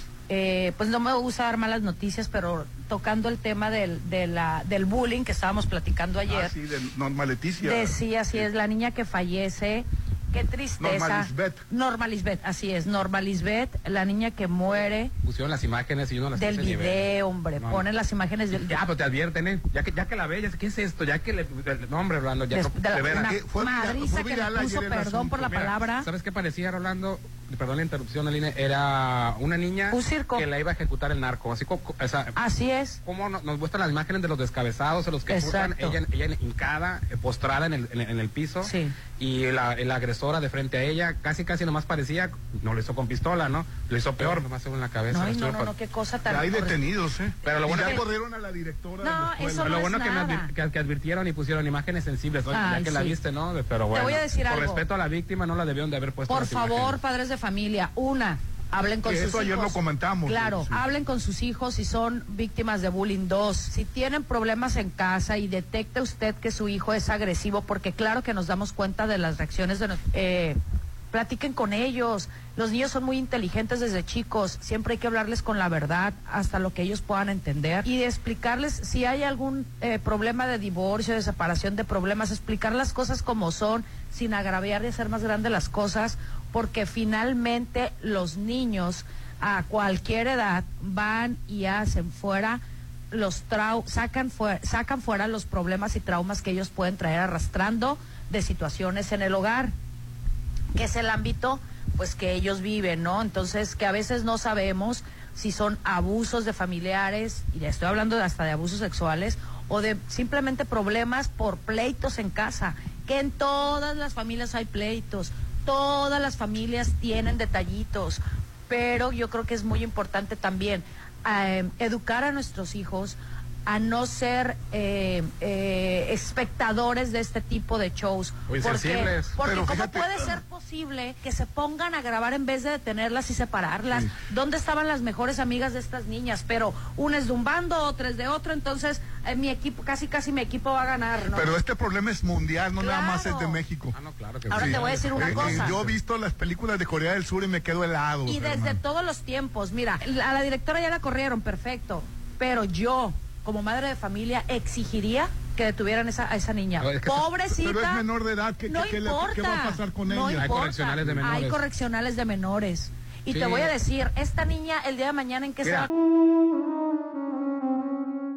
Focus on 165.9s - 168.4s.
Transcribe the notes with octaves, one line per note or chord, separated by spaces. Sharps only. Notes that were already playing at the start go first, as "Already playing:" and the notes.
Already playing: E4
C#4
D4
D#4
D4
C#4
C4
C#4
C4
C4
C#4
C#4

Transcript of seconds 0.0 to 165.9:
eh, pues no me gusta dar malas noticias, pero tocando el tema del, de la, del bullying que estábamos platicando ayer, Ah, sí, de Norma Leticia. decía, así es, la niña que fallece, qué tristeza. Norma Lisbeth. Norma Lisbeth, así es, Norma Lisbeth, la niña que muere Pusieron las imágenes y yo no las del video, hombre, No, ponen las imágenes del... Ya, pero te advierten, ¿eh? Ya que, ya que la ve, ya, ¿qué es esto? Ya que le. No, hombre, Rolando, ya. Des- de la- de veras. una fue viral- madriza fue que le puso, el perdón asunto. por la Mira, palabra. ¿Sabes qué parecía, Rolando? Perdón la interrupción, Aline. Era una niña Un circo. que la iba a ejecutar el narco. Así como. O sea, Así es. como no- nos muestran las imágenes de los descabezados, de los que juzgan, ella, ella hincada, eh, postrada en el, en, en el piso, Sí. y la, la agresora de frente a ella, casi casi nomás parecía, no lo hizo con pistola, ¿no? Lo hizo peor, nomás en la cabeza. Ay, no, no, no, qué cosa tan... Hay detenidos, ¿eh? Pero lo bueno ya que- corrieron a la directora No, de la escuela. eso no lo bueno es que, advir- que, que advirtieron y pusieron imágenes sensibles, ¿no? Ay, ya que la viste, ¿no? Pero bueno, voy a decir por algo. respeto a la víctima no la debieron de haber puesto Por favor, imágenes. padres de familia, una, hablen con Que sus eso ayer lo comentamos, Claro, sí. hablen con sus hijos si son víctimas de bullying. Dos, si tienen problemas en casa y detecta usted que su hijo es agresivo, porque claro que nos damos cuenta de las reacciones de eh, platiquen con ellos. Los niños son muy inteligentes desde chicos. Siempre hay que hablarles con la verdad hasta lo que ellos puedan entender y de explicarles si hay algún eh, problema de divorcio, de separación, de problemas, explicar las cosas como son sin agraviar y hacer más grandes las cosas, porque finalmente los niños a cualquier edad van y hacen fuera los trau sacan fuera, sacan fuera los problemas y traumas que ellos pueden traer arrastrando de situaciones en el hogar que es el ámbito pues que ellos viven, ¿no? Entonces, que a veces no sabemos si son abusos de familiares, y estoy hablando hasta de abusos sexuales, o de simplemente problemas por pleitos en casa, que en todas las familias hay pleitos, todas las familias tienen detallitos, pero yo creo que es muy importante también eh, educar a nuestros hijos a no ser eh, eh, espectadores de este tipo de shows. Porque ¿cómo fíjate- puede ser posible que se pongan a grabar en vez de detenerlas y separarlas? ¿Dónde estaban las mejores amigas de estas niñas? Pero una es de un bando, otra es de otro, entonces eh, mi equipo, casi casi mi equipo va a ganar, ¿no? Pero este problema es mundial, no nada más es de. México. Ah, no, claro que Ahora sí. te voy a decir una Eh, eh, cosa. yo he visto las películas de Corea del Sur y me quedo helado. Y desde hermano. todos los tiempos, mira, a la directora ya la corrieron, perfecto, pero yo, como madre de familia, exigiría que detuvieran esa, a esa niña. No, es que- Pobrecita. pero es menor de edad, ¿qué- no qué- importa. qué va a pasar con no ella? Hay correccionales de menores. Hay correccionales de menores. Y Sí. te voy a decir, esta niña el día de mañana en qué se va a